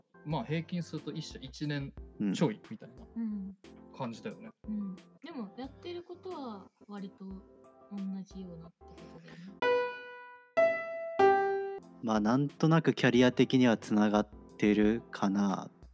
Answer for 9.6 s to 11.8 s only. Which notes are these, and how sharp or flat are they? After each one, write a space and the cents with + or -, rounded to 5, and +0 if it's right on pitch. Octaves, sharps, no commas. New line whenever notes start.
B4 -10
E5 +10
G4 +5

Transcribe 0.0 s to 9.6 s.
まあ平均すると一社1年うんちょいみたいなうん 感じだよね。うん、でもやってることは割と同じようなってことだよね。